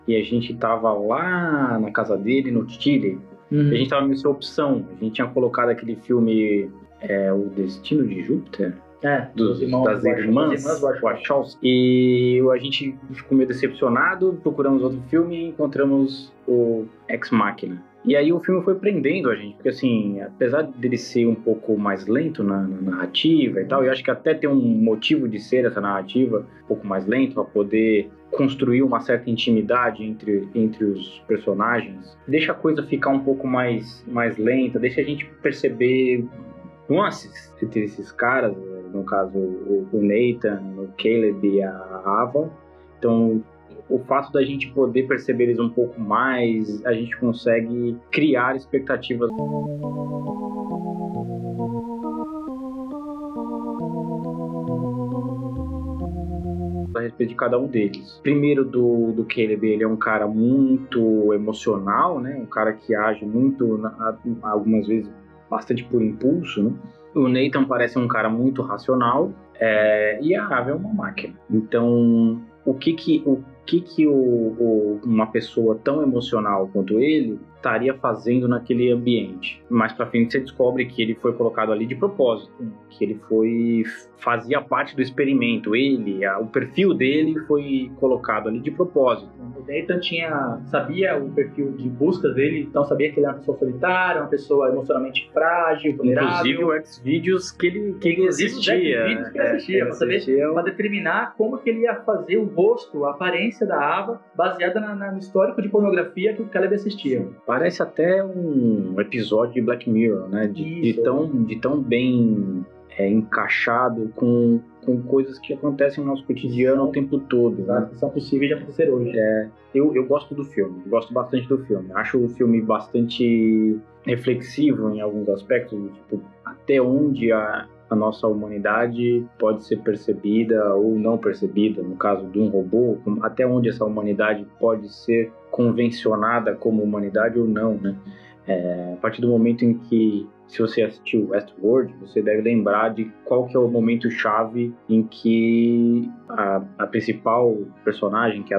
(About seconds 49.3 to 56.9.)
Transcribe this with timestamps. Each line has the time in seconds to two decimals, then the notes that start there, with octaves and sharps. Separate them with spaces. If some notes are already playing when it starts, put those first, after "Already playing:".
Already playing: A3
49.39 D3
49.83 B3
50.27 G#3
50.71 F3
51.15 A#2
51.59 A#3
52.03 D#4
52.48 C4
52.91 D4
53.36 A#3
53.80 E3
54.24 B3
54.68 B2
55.12 C4
55.56 D#2
56.00 F3
56.44 F2